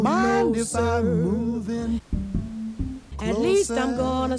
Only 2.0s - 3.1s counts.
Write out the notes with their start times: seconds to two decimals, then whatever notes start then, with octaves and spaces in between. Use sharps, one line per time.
2.13 G3
2.35 A3
2.79 C4